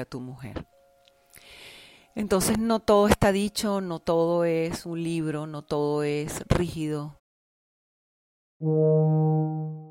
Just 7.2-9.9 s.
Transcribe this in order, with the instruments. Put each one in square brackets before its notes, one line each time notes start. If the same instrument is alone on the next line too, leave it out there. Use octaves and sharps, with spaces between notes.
[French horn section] D#3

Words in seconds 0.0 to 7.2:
tu mujer." Entonces no todo está dicho, no todo es un libro, no todo es rígido